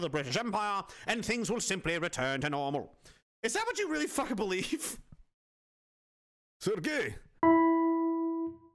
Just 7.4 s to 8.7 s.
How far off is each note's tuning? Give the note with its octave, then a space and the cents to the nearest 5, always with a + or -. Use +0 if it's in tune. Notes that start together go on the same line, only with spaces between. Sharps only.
E4 +0 B5 +0